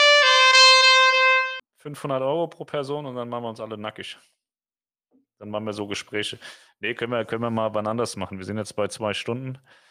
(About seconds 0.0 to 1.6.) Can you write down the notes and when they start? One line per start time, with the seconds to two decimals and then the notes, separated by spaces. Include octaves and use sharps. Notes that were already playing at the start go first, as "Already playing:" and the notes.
Already playing: D5
0.23 C5
0.53 C5
0.82 C5
1.12 C5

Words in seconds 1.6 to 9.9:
500 Euro pro Person und dann machen wir uns alle nackig. Dann machen wir so Gespräche. Nee, können wir, können wir mal wann anders machen. Wir sind jetzt bei zwei Stunden.